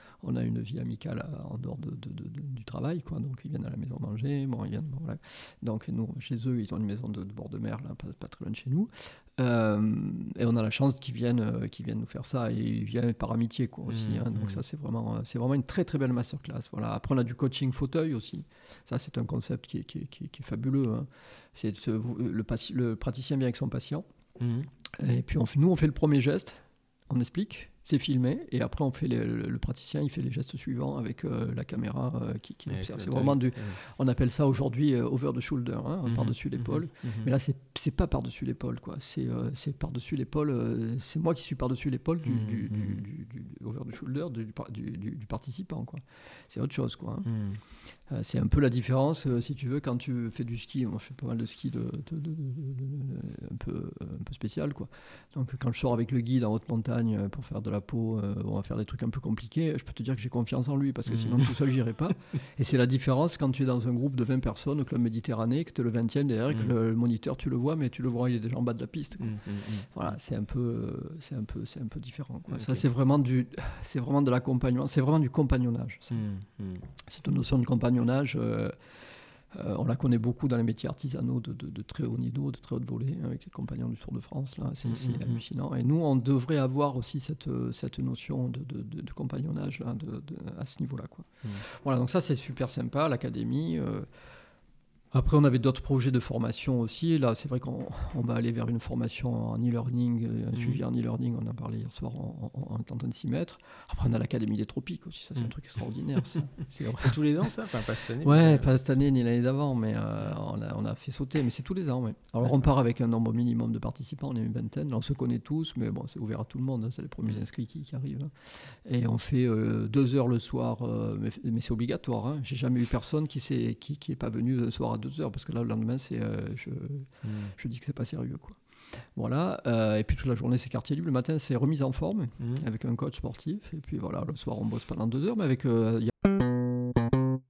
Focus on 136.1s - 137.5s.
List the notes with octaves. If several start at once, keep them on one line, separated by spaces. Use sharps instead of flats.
G3
B2
A#2
C3